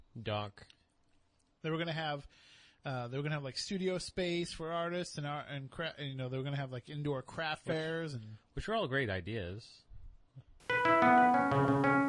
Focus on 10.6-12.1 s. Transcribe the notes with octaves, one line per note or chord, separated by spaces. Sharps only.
B4
E4
B3
B4
C#4
C#3
C#3
C#4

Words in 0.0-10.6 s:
dock. They were going to have, uh, they were going to have like studio space for artists and art and cra- and, you know they were going to have like indoor craft fairs and Which are all great ideas.